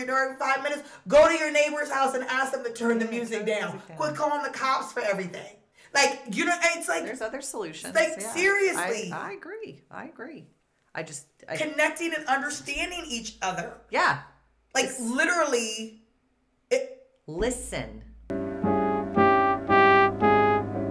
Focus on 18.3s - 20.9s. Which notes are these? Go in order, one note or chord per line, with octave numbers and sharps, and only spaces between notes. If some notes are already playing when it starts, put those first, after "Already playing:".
Already playing: G2 G3 C#4 E4
G2 G3 C#4 E4 G#4
G2 G3 C#4 E4 G4
G#1 G#2 G3 C#4 E4 G4
G#1 G#2 G3 C#4 E4 G#4
G3 C#4 E4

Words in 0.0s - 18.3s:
your door every five minutes. Go to your neighbor's house and ask them to turn the music down. Quit calling the cops for everything. Like you know, it's like There's other solutions. Like, yeah. seriously. I, I agree. I agree. I just. I, connecting and understanding each other. yeah. Like Just literally, it, listen.